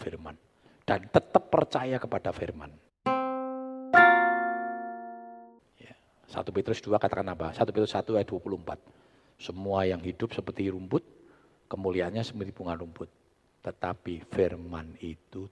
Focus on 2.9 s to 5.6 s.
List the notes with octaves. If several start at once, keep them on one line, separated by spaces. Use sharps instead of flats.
C4
A#3 F4 F#4 F5 F6 A6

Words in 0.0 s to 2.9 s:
firman. Dan tetap percaya kepada firman.